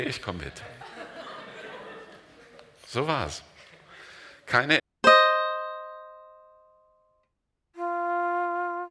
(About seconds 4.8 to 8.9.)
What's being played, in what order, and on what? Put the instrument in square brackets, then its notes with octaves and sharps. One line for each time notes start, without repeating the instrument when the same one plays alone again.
[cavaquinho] C5 D#5
[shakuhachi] F4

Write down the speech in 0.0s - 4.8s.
ich komme mit. So war es. Keine